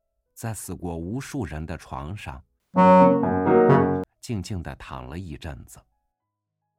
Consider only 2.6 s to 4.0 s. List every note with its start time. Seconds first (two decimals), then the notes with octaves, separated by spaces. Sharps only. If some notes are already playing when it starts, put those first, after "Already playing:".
2.76 F#2 F#3
3.00 C#3 A#3
3.23 F#2
3.45 F#3 A#3 D#4
3.69 F#2 C#3